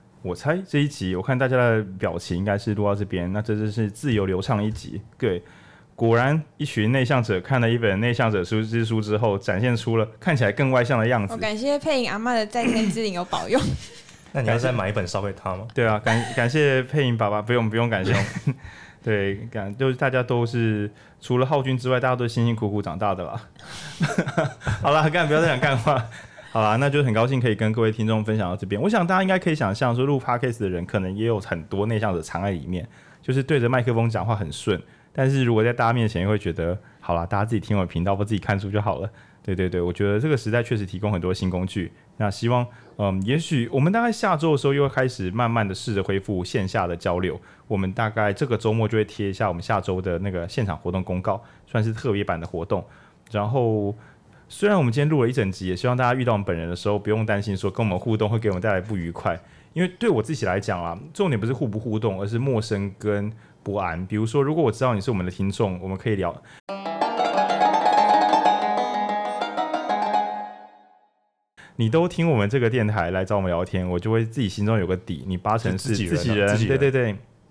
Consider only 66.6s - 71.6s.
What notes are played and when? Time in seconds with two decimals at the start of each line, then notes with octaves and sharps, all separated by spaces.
66.69 G3
66.86 E3
67.01 A#3 G5 A5
67.17 E3 F#5
67.25 F5 G5
67.33 G3 F#5 G#5
67.49 E3 F5 G5
67.61 F#5 G#5
67.65 D#4
67.73 G5 A5
67.81 E3 F#5 G#5
67.93 G#5
67.97 G#3 G5 A5
68.09 F#5 G#5
68.14 D#4
68.21 F#5 G#5
68.29 B3
68.33 G5 A5
68.45 G#3 F#5 G#5
68.62 G#3
68.77 B3
68.94 G#3
69.09 G#3
69.25 B3
69.41 D#4 F5 G5
69.57 D#4 E5 F#5
69.74 B3 F5 G5
69.89 G#3 F#5 G#5
70.02 G5 A5
70.06 G#3
70.14 F#5 G#5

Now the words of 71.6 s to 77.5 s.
你都听我们这个电台来找我们聊天，我就会自己心中有个底，你八成是自己人，己人，对对对，